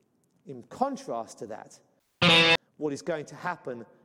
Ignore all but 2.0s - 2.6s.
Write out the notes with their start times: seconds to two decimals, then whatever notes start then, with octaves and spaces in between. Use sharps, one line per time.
2.22 F3
2.29 E3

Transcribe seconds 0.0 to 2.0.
in contrast to that,